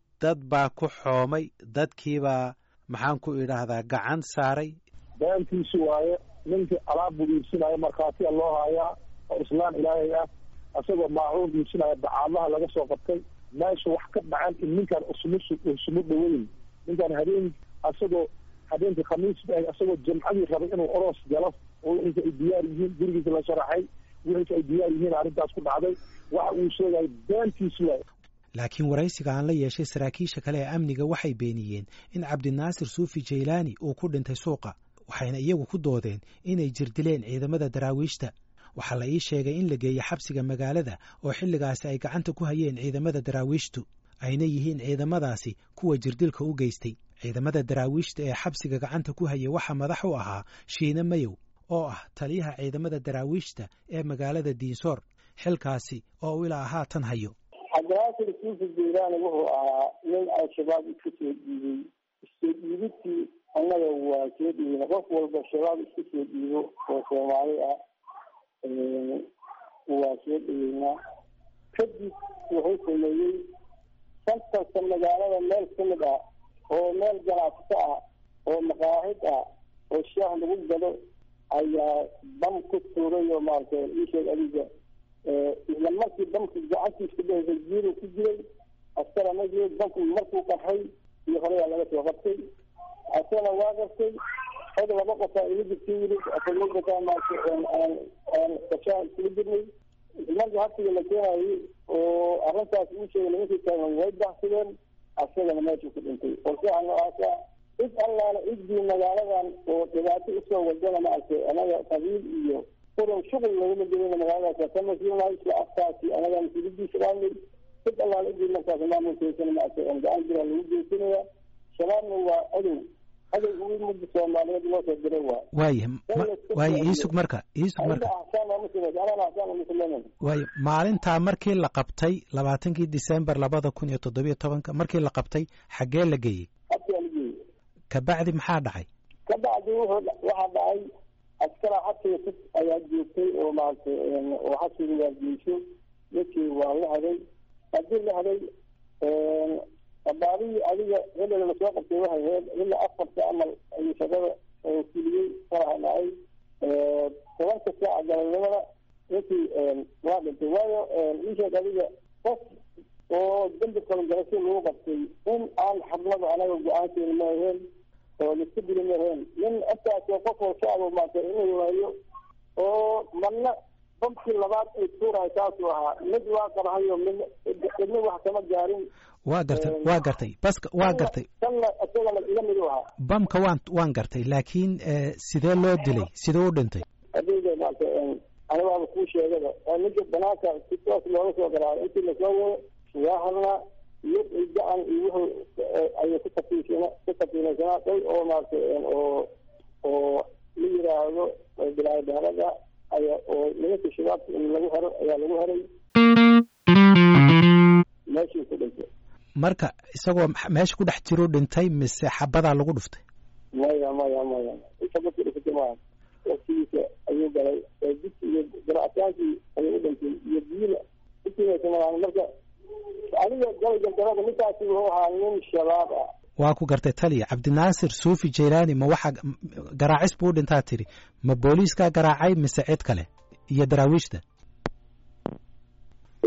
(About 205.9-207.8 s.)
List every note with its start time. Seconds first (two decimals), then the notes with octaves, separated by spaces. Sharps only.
205.96 A#3
206.16 A#3
206.68 F3
206.75 G3
206.95 F3
207.15 C#3
207.28 E3
207.42 F3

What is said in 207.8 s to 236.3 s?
meeshii ku dhintay. Marka isagoo meesha ku dhex jiruu dhintay mise xabadaa lagu dhuftay? Maya maya maya. Isaba ku dhifatay maaha waqtigiisa ayuu galay jidka iyo garacsaankii ayuu u dhintay iyo biyina utimaysamaan marka adiga galayga ninkaasi wuxuu ahaa nin shabaab ah. Waa ku gartay taliya cabdinaasir suufi jaylaani ma waxa garaacis buu dhintaa tiri? Ma booliiskaa garaacay mise cid kale? Iyo daraawiishta